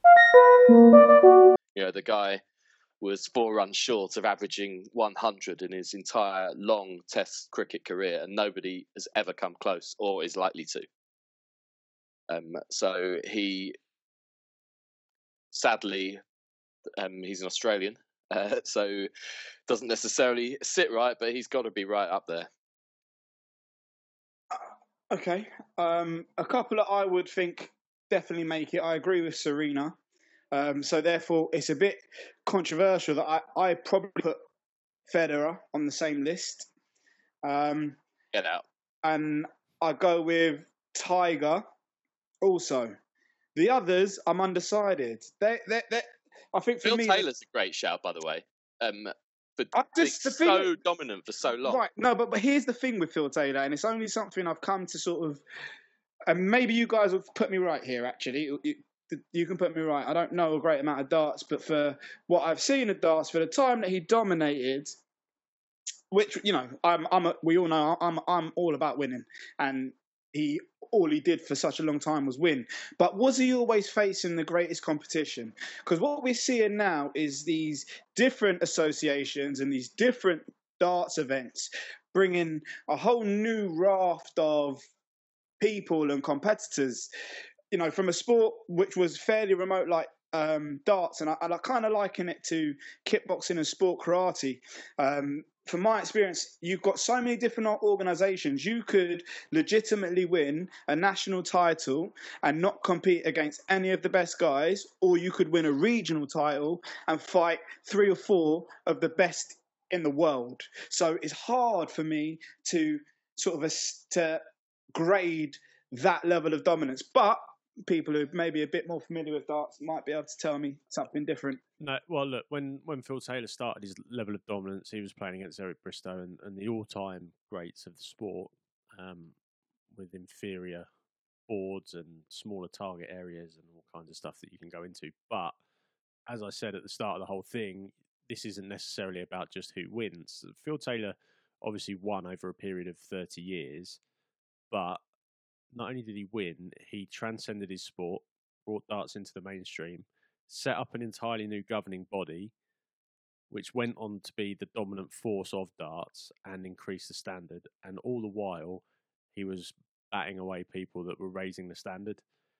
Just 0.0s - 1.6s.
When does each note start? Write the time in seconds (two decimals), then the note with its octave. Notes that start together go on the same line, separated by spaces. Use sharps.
0.04 F5
0.17 A#6
0.34 B4
0.69 A#3
0.93 D5
1.08 D5
1.23 F#4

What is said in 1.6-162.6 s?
You know, the guy was four runs short of averaging 100 in his entire long Test cricket career, and nobody has ever come close or is likely to. Um, so he, sadly, um, he's an Australian, uh, so doesn't necessarily sit right, but he's got to be right up there. Okay. Um, a couple that I would think definitely make it. I agree with Serena. Um, so therefore, it's a bit controversial that I, I probably put Federer on the same list. Um, Get out. and I go with Tiger also. The others, I'm undecided. They, they, they, I think for Phil me, Taylor's a great shout, by the way. Um, for I just- the thing so dominant for so long. Right, no, but but here's the thing with Phil Taylor, and it's only something I've come to sort of, and maybe you guys will put me right here. Actually, you, can put me right. I don't know a great amount of darts, but for what I've seen of darts, for the time that he dominated, which you know, I'm, I'm, a, we all know, I'm, I'm all about winning, and he all he did for such a long time was win. But was he always facing the greatest competition? Because what we're seeing now is these different associations and these different darts events bringing a whole new raft of people and competitors. You know, from a sport which was fairly remote, like um, darts, and I, I kind of liken it to kickboxing and sport karate. Um, from my experience, you've got so many different organizations. You could legitimately win a national title and not compete against any of the best guys, or you could win a regional title and fight three or four of the best in the world. So it's hard for me to sort of as- to grade that level of dominance. But people who may be a bit more familiar with darts might be able to tell me something different. No, well, look when when Phil Taylor started his level of dominance, he was playing against Eric Bristow and, and the all-time greats of the sport, um, with inferior boards and smaller target areas and all kinds of stuff that you can go into. But as I said at the start of the whole thing, this isn't necessarily about just who wins. Phil Taylor obviously won over a period of thirty years, but not only did he win, he transcended his sport, brought darts into the mainstream set up an entirely new governing body, which went on to be the dominant force of darts and increase the standard. And all the while, he was batting away people that were raising the standard